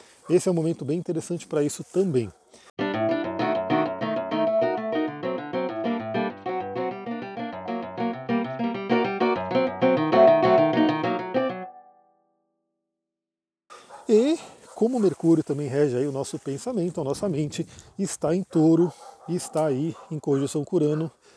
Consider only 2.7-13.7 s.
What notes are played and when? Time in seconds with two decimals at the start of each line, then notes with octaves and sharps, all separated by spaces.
2.79 G3 D4
2.94 A2
3.09 G3 D4
3.24 F#2
3.39 D#3 A3 D4 F#4
3.55 F#2
3.70 D#3 A3 D4 F#4
3.86 F#2
4.01 D#3 A3 D#4
4.16 F#2
4.31 D#3 A3 D#4
4.47 A3
4.61 D#4 F#4 A#4
4.77 A3
4.92 D#4 F#4 A#4
5.08 D3
5.23 F#3 C4
5.38 D3
5.53 F#3 C4
5.69 A2
5.84 G3 A#3 D4 A4
6.00 A2
6.14 G3 A#3 D4 A4
6.30 G2
6.46 F#3 C4 F#4
6.60 G2
6.75 F#3 C4 F#4
6.91 G3
7.06 A#3 D4
7.22 G3
7.37 A#3 D4
7.52 F#2
7.68 F#3 A#3
7.82 F#2
7.97 F#3 A#3
8.13 C3
8.29 G3 A#3
8.44 C3
8.59 G3 A#3
8.74 G3
8.89 A#3 F#4 A#4 D5
9.04 G3
9.20 A#3 F#4 A#4 D5
9.36 F#2
9.51 F#3 C4
9.67 F#2
9.81 F#3 C4
9.97 D#3
10.12 F#3 A3 C4 F#4
10.27 D#3
10.42 F#3 A3 C4 F#4
10.58 D#3
10.73 F#3 A#3 D#4
10.89 D#3
11.03 F#3 A#3 D#4
11.19 F#3
11.34 C4 G4 D5
11.49 F#3